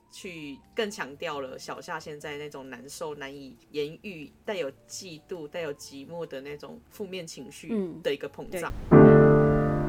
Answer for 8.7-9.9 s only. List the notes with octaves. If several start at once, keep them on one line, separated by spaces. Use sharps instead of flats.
F2 D3 A3 D4 G4